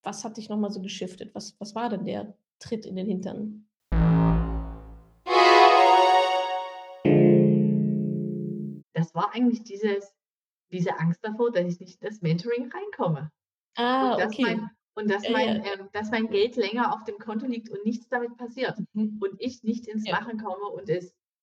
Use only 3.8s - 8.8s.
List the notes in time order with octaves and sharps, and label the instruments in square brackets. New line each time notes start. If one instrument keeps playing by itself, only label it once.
[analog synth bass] A1
[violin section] F4 F#4 G#4 B4 D#5 E5
C#5 F#5 A#5
[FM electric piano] D3 F3 G#3